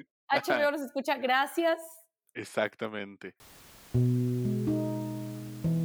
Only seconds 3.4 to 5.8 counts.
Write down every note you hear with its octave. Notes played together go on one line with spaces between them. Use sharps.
B2
G#3
D#4
E3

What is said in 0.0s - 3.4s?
HBO los escucha, gracias. Exactamente.